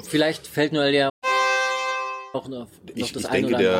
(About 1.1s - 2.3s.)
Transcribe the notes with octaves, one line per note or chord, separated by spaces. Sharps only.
G4 C5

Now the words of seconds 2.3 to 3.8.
auch noch, noch ich, das ich denke, der